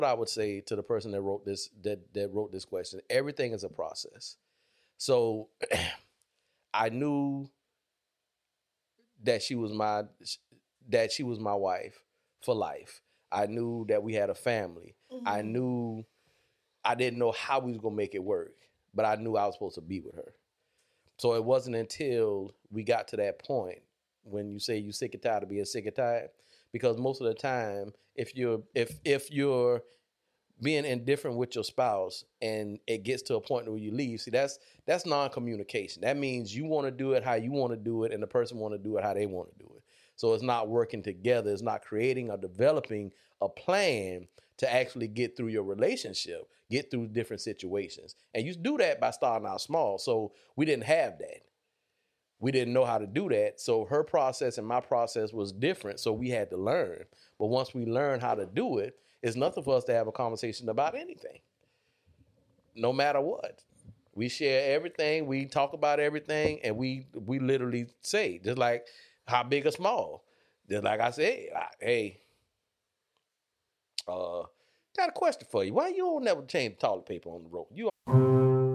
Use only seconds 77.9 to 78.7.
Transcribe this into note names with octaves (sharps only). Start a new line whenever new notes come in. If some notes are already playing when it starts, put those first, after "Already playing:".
C3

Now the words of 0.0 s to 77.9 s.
I would say to the person that wrote this that that wrote this question. Everything is a process. So, I knew that she was my that she was my wife for life. I knew that we had a family. I mm-hmm. knew I didn't know how we was gonna make it work, but I knew I was supposed to be with her. So it wasn't until we got to that point when you say you sick and tired of being sick and tired, because most of the time, if you're if if you're being indifferent with your spouse and it gets to a point where you leave, see that's that's non-communication. That means you want to do it how you want to do it, and the person want to do it how they want to do it. So it's not working together. It's not creating or developing a plan to actually get through your relationship, get through different situations. And you do that by starting out small. So we didn't have that. We didn't know how to do that. So her process and my process was different. So we had to learn. But once we learn how to do it, it's nothing for us to have a conversation about anything. No matter what. We share everything, we talk about everything, and we we literally say, just like how big or small. Just like I said, hey, uh, got a question for you. Why you don't never change the toilet paper on the road? You